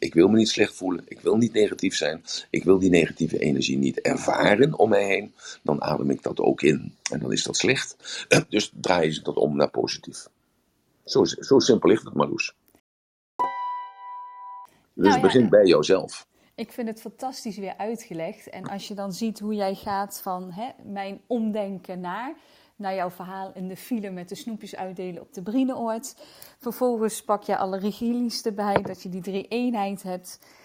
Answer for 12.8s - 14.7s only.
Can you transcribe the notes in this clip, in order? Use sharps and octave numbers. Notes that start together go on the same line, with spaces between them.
G5 B5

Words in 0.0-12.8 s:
Ik wil me niet slecht voelen. Ik wil niet negatief zijn. Ik wil die negatieve energie niet ervaren om mij heen. Dan adem ik dat ook in. En dan is dat slecht. Dus draai je dat om naar positief. Zo, zo simpel ligt het, Marloes.